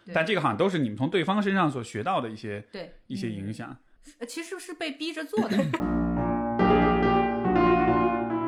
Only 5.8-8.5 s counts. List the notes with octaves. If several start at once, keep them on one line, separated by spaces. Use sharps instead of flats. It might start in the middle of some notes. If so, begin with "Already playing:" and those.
Already playing: A#1
A#2
A#1 G4
G#4
G4
A#2 G4
A#1 F#4
F4
F#4
F#4
A#2 F4
E4